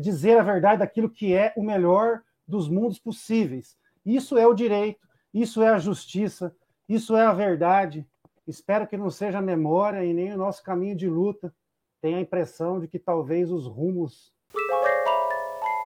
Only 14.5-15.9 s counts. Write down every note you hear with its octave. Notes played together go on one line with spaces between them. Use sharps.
G#4 A4 D6 E6 B6 E7
C5 F5 G#5 C#6
C#5 D5 D6 G6 A#6 C7
E5 A#5 B5 D6 F7
A6
A5 B5 C7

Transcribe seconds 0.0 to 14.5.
dizer a verdade daquilo que é o melhor dos mundos possíveis. Isso é o direito, isso é a justiça, isso é a verdade. Espero que não seja a memória e nem o nosso caminho de luta tenha a impressão de que talvez os rumos